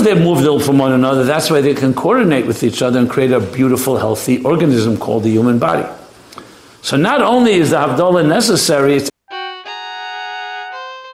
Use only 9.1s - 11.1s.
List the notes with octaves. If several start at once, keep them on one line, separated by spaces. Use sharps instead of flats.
F#4 G5
G#4 F#5 A#5
C5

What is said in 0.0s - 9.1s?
they've moved ill from one another, that's why they can coordinate with each other and create a beautiful, healthy organism called the human body. So not only is the Havdalah necessary, it's